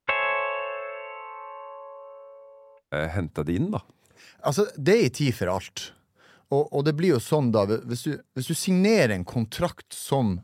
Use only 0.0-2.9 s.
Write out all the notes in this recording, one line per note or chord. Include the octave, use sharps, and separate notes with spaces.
A4 C5 C#5 E5 G#5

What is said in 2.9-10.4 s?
hente det inn, da. Altså, det er i tid for alt. Og, og det blir jo sånn, da, hvis du, hvis du signerer en kontrakt som